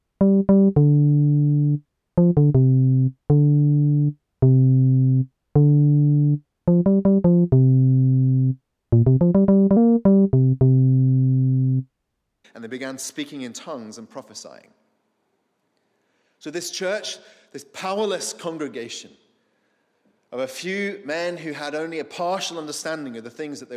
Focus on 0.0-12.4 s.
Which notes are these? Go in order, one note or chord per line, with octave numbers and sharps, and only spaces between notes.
G3
G3
D3
F3
D3
C3
D3
C3
D3
F3
G3
G3
F3
C3
A#2
C3
F3
G3
G3
G3
A#3
G3
C3
C3